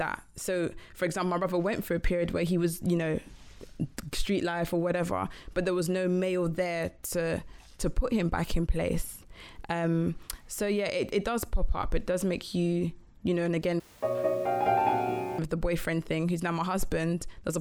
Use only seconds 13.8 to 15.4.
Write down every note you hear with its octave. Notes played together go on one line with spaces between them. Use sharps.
B2 C#5 D#5
F#3 C#5 D#5
B2 F5 G5
G#5
F#3 F5 G5
A5
B2 F#5 G#5
F#3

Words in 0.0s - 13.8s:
that. So, for example, my brother went through a period where he was, you know, street life or whatever, but there was no male there to to put him back in place. Um, so yeah, it, it does pop up. It does make you you know, and again